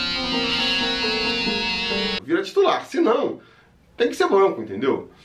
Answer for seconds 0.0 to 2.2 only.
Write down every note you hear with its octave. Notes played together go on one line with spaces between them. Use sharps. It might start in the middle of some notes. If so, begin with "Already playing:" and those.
Already playing: F3 B3 C#4
C4
B3
A#3 C4
E3
F3
F#3 A#3 C4
A#3 C4
A3 B3
A#3 C4
G#3 A#3
G3 A3